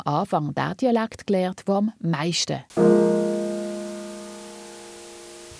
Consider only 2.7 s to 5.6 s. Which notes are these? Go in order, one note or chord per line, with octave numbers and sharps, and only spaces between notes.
F3 G#3 A#3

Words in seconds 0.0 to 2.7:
Anfang den Dialekt gelernt, der am meisten